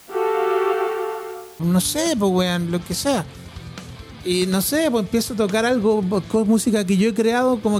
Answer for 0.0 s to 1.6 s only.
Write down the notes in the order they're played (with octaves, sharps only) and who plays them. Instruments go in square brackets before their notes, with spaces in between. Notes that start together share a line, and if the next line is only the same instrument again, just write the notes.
[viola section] F#4 G4 A4 F5